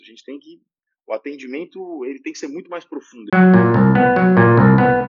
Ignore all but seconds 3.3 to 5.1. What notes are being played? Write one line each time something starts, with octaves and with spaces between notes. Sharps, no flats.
F#3
A#2
C2
B3
F#3
A#2
C2
B3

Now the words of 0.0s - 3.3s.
A gente tem que o atendimento ele tem que ser muito mais profundo.